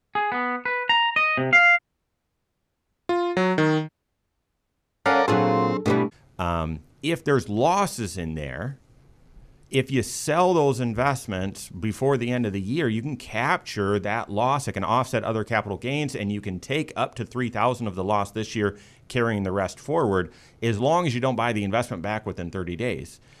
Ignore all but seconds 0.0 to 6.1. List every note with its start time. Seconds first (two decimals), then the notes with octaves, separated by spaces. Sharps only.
0.15 G#4
0.32 B3
0.65 B4
0.89 A#5
1.16 D#5
1.37 C3
1.53 F5
3.09 F4
3.37 F#3
3.58 D#3
5.06 C#4 A4 A#4 D5 F5 F#5
5.28 A#2 F#3 C4 D4 F4 F#4 G#4 A4
5.86 B2 E3 G3 A3 D4 G4